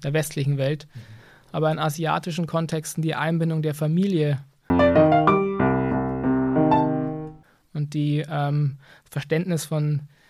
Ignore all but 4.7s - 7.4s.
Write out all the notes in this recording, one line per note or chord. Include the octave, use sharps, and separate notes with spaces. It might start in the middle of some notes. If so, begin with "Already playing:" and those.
Already playing: F2
D5
D#3 D#5
F5
G3 D6
C2
C2
C3
D#3
A5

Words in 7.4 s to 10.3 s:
und die ähm, Verständnis von